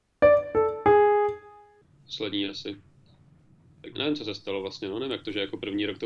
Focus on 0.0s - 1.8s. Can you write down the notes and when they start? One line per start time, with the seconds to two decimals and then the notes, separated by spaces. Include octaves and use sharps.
0.22 D5
0.55 A4
0.86 G#4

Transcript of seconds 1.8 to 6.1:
poslední asi. Tak nevím, co se stalo vlastně, no nevím, jak to, že jako první rok to